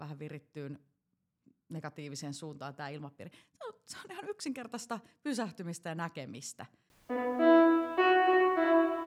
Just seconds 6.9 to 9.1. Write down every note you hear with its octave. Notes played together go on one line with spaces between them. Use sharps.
B3
E4
F#4
F#4
E4